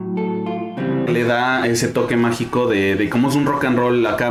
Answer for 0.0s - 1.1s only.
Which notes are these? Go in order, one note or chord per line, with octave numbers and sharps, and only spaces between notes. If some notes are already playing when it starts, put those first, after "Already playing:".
Already playing: A2 F#3
A4
F4
C#3 E3 G3 C4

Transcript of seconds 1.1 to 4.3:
que le da ese toque mágico de, de como es un rock and roll acá